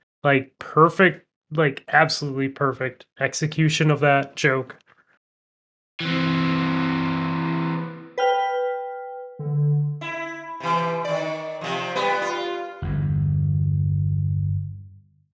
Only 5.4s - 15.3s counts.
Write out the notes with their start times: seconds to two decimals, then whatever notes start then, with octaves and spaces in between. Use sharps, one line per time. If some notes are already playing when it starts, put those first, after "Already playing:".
6.00 E3 C4
8.18 B4 G5 F6
9.39 D3
10.01 E4
10.60 C3 E3
11.04 D#3 D5
11.61 C3 F3
11.95 G3 B3
12.22 F4
12.82 G1 E2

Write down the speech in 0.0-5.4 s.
Like perfect, like absolutely perfect execution of that joke.